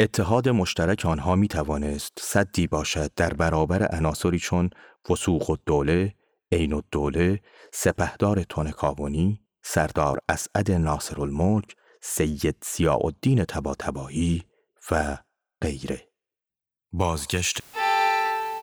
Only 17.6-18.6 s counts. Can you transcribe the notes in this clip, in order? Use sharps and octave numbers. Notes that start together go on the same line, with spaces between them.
G4 A4